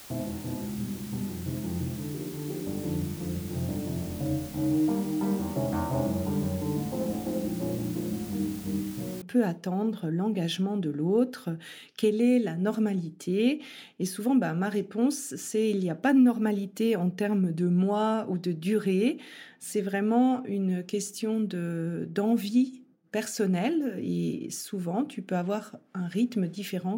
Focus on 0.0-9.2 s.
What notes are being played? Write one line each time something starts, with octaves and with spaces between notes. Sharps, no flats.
B2 G#3 C4 E4
E2
B2 G#3 C4 E4
C#2
B2 G3
C#2
B2 G3
F2
C3 E3 G#3
F2
C3 E3 G#3
D3
F3 A#3 D4 G4
D3
F3 A#3 D4 G4
G1
F2 D3 F3
G1
F2 D3 F3
G1
F2 C3
G1
F2 C3
E1
D#2 C#3
E1
D#2 C#3
D#3
G3 A#3
D#3
G3 A#3
E2
C3 E3 G#3 C#4
E2
C3 E3 G#3 C#4
F#2
D3 G3
F#2
D3 G3
A1
A2 F3 G#3 C4
A1
A2 F3 G#3 C4
A#1
A#2 F3 G#3 C#4
A#1
A#2 F3 G#3 C#4
A1
G2 D#3 G3 A#3
A1
G2 D#3 G3 A#3
B1
B2 F#3 A#3